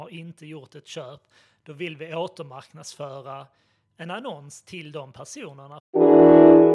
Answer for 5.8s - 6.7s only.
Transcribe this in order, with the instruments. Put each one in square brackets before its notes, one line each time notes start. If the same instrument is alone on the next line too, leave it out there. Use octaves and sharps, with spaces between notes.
[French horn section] E3 D4 E4 F#4 G#4 A#4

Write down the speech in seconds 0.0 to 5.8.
har inte gjort ett köp, då vill vi återmarknadsföra en annons till de personerna